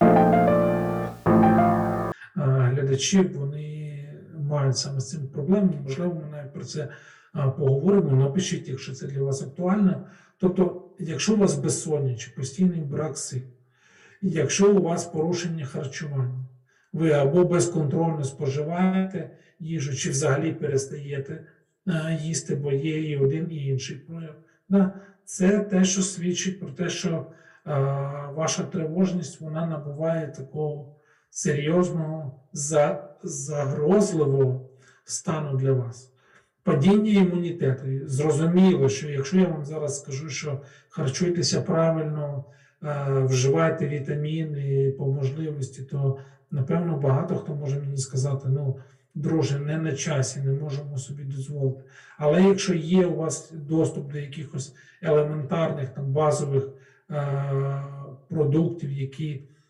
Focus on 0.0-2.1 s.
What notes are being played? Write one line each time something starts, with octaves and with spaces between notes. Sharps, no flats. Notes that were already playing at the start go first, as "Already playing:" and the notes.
A#1 A#2 F3 A3 D#4 F5
G5
F5
D5
A1 A2 F3
G5
F5